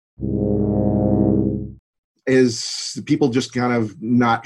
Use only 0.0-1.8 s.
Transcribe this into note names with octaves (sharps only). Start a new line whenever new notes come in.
C2 G#2